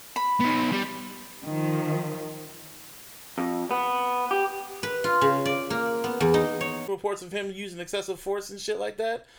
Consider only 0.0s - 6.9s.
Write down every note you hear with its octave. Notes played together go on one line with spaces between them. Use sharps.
B5
B3 D#4
G3
D#3 F3
F2
B3
G4
B4
F4
C#3
D5
A#3
B3
E2
D#4
C#5